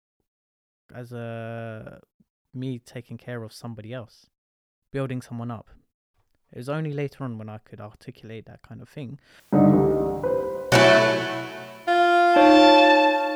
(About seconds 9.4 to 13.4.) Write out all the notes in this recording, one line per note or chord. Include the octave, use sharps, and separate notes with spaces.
G2 D3 D#4
C2
B4 C5
F#3 A3 E4 G#5
F4
D#4 C#5 A5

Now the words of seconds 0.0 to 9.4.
as a me taking care of somebody else, building someone up. It was only later on when I could articulate that kind of thing